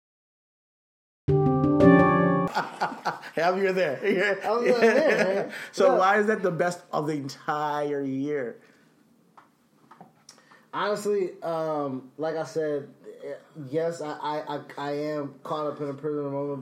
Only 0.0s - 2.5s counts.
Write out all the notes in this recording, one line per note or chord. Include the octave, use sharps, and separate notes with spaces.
D3 G4
C4
D4
F3 C#4 D4 G4 C#5 D5
C#5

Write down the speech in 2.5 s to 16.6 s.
Have you there? Yeah. I'm there, man. So Look. why is that the best of the entire year? Honestly, um, like I said, yes, I, I, I, I am caught up in a prisoner moment.